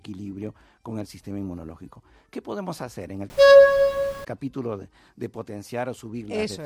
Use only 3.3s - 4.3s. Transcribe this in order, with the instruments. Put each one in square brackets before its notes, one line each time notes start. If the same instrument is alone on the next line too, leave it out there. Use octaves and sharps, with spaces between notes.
[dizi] C#5